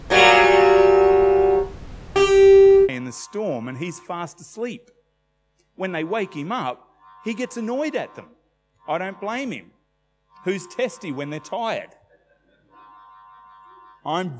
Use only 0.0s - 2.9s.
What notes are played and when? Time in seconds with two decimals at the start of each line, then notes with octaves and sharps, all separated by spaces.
0.10 A#2 F#3 G3
2.16 G4